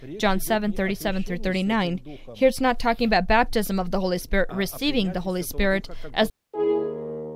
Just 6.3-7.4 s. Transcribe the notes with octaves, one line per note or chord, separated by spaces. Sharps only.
D#2 D#3 E4 G#4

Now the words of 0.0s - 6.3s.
John 7 37 through 39. Here it's not talking about baptism of the Holy Spirit, receiving the Holy Spirit as